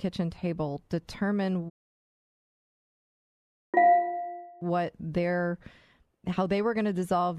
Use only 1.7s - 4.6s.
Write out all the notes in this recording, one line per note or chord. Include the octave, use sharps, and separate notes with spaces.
F4 F5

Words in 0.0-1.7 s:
kitchen table, determine